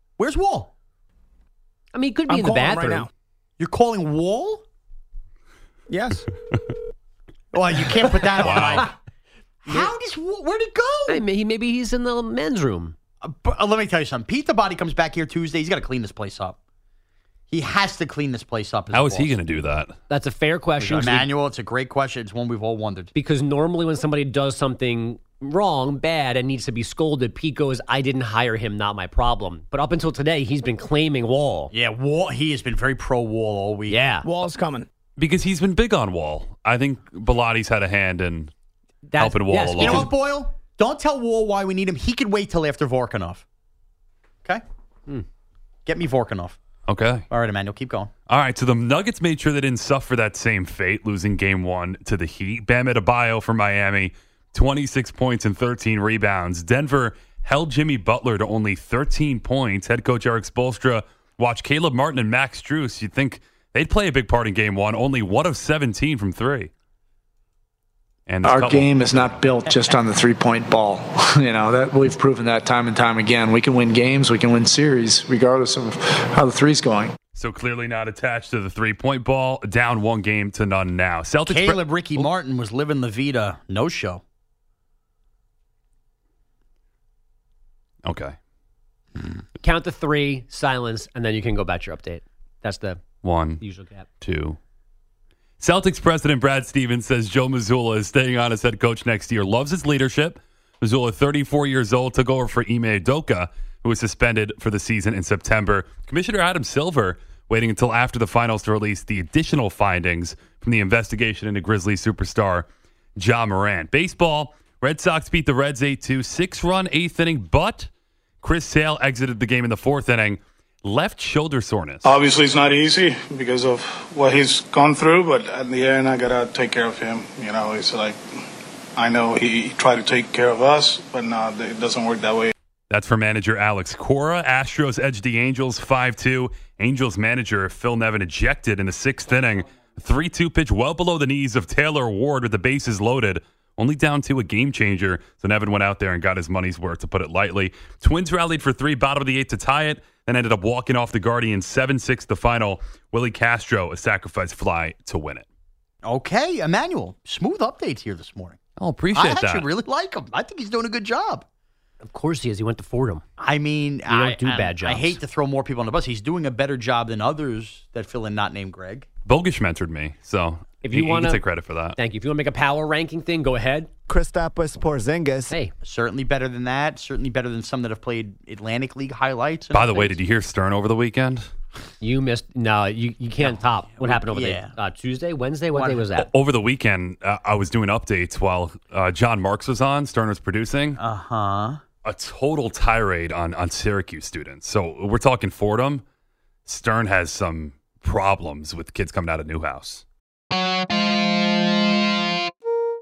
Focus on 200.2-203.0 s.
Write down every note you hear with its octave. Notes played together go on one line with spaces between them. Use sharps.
F#3
G#3 F4 C5
A#4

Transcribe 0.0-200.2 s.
Where's Wall? I mean, he could be I'm in the calling bathroom. right now. You're calling Wall? Yes. Well, you can't put that on. Mike. How does where'd it go? Hey, maybe, maybe he's in the men's room. Uh, but, uh, let me tell you something. Pete the Body comes back here Tuesday. He's got to clean this place up. He has to clean this place up. How is How he going to do that? That's a fair question. Emmanuel, it's a great question. It's one we've all wondered. because normally when somebody does something wrong, bad, and needs to be scolded, Pete goes, I didn't hire him, not my problem. But up until today, he's been claiming Wall. Yeah, Wall. He has been very pro Wall all week. Yeah. Wall's coming. Because he's been big on Wall. I think Bilatti's had a hand in That's- helping Wall yes, along. You know what, Boyle? Don't tell Wall why we need him. He could wait till after Vorkunov. Okay? Hmm. Get me Vorkunov. Okay. All right, Emmanuel, keep going. All right, so the Nuggets made sure they didn't suffer that same fate, losing game one to the Heat. Bam Adebayo for Miami, 26 points and 13 rebounds. Denver held Jimmy Butler to only 13 points. Head coach Erik Spoelstra watched Caleb Martin and Max Strus. You'd think they'd play a big part in game one, only one of 17 from three. And Our couple- game is not built just on the three point ball. you know, that we've proven that time and time again. We can win games, we can win series, regardless of how the three's going. So clearly not attached to the three point ball. Down one game to none now. Celtics. Caleb Ricky Martin was living the Vita no show. Okay. Count to three, silence, and then you can go about your update. That's the One, usual cap. two. Celtics president Brad Stevens says Joe Mazzulla is staying on as head coach next year. Loves his leadership. Mazzulla, 34 years old, took over for Ime Udoka, who was suspended for the season in September. Commissioner Adam Silver waiting until after the finals to release the additional findings from the investigation into Grizzlies superstar Ja Morant. Baseball, Red Sox beat the Reds 8 2, six run, eighth inning, but Chris Sale exited the game in the fourth inning, left shoulder soreness. Obviously, it's not easy because of what he's gone through, but at the end, I gotta take care of him. You know, it's like I know he tried to take care of us, but no, it doesn't work that way. That's for manager Alex Cora. Astros edged the Angels 5 2. Angels manager Phil Nevin ejected in the sixth inning. 3 2 pitch well below the knees of Taylor Ward with the bases loaded. Only down to a game changer. So Nevin went out there and got his money's worth, to put it lightly. Twins rallied for three, bottom of the eighth to tie it, then ended up walking off the Guardians 7 6 the final. Willie Castro, a sacrifice fly to win it. Okay, Emmanuel, smooth updates here this morning. Oh, appreciate I actually that. really like him. I think he's doing a good job. Of course he is. He went to Fordham. I mean, You I don't do I- bad jobs. I hate to throw more people on the bus. He's doing a better job than others that fill in, not named Greg. Bogusch mentored me, so If he- you want to take credit for that. Thank you. If you want to make a power ranking thing, go ahead. Kristaps Porzingis. Hey, Certainly better than that. Certainly better than some that have played Atlantic League highlights. By the way, did you hear Stern over the weekend? you missed. No, you, you can't top. What happened over yeah. there? Uh, Tuesday, Wednesday? What day was that? Over the weekend, uh, I was doing updates while uh, John Marks was on. Stern was producing. Uh huh. a total tirade on on Syracuse students. So we're talking Fordham. Stern has some problems with kids coming out of Newhouse.